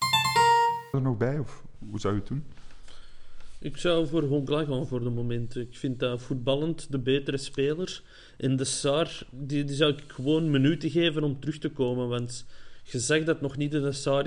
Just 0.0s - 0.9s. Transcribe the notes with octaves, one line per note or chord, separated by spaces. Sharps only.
C6
A5
C6
A#4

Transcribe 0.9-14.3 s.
er nog bij, of hoe zou je het doen? Ik zou voor Hongla gaan voor de moment. Ik vind dat voetballend de betere speler. En de Saar, die, die zou ik gewoon minuten geven om terug te komen. Want je zegt dat nog niet de Saar